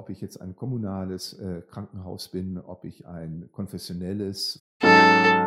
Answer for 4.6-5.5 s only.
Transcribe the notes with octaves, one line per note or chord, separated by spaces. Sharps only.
G#2 F#3 C#4 A4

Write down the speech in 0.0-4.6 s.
ob ich jetzt ein kommunales äh, Krankenhaus bin, ob ich ein konfessionelles,